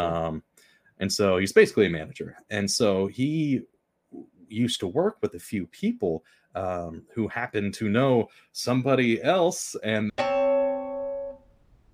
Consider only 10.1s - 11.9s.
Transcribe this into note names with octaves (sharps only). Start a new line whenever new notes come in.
C4 C#5 A5